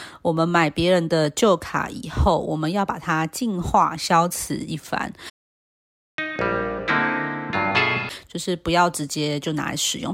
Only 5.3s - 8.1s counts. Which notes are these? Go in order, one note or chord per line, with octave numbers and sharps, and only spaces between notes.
D#4
A#1 G3
D3 A#3 C4 D#4 E4
G2 F#3 F4
B2 F4 G#4 A4 E5 A5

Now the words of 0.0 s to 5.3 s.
我们买别人的旧卡以后，我们要把它净化、消磁一番，